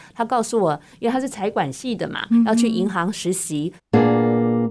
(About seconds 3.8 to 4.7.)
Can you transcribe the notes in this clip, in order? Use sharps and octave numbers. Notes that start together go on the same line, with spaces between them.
A#2 A#3 B3 D4 G#4 D5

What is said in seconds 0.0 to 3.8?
他告诉我，因为他是财管系的嘛，要去银行实习。